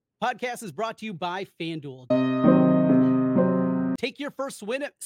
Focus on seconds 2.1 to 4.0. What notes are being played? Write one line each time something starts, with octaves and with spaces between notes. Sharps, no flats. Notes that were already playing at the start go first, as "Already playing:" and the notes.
Already playing: C3 D#5
D#3 F#3 C4
C3
F#3 C4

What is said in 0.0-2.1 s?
podcast is brought to you by FanDuel.